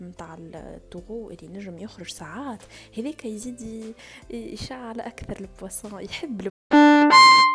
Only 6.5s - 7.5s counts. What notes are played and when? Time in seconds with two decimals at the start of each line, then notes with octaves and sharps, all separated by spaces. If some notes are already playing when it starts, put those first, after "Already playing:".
6.72 D4
7.12 C6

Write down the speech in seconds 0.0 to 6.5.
نتاع ال taureau اللي نجم يخرج ساعات هذاك يزيد يشعل أكثر ال poisson يحب ال